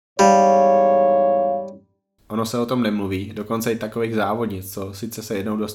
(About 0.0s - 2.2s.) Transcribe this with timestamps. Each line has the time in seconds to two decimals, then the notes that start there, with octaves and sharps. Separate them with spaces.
0.19 E2 G#2 G3 C#5 F5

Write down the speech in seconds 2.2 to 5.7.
Ono se o tom nemluví, dokonce i takových závodnic, co sice se jednou